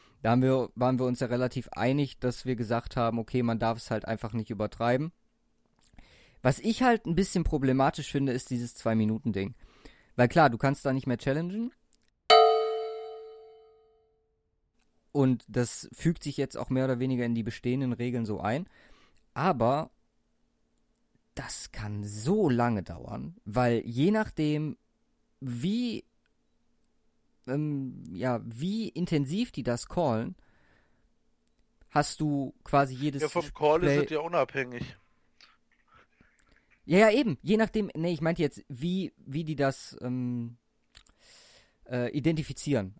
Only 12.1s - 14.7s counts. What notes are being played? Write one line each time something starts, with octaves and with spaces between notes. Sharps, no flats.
A4 D#5 F5 F#5 D#6 E6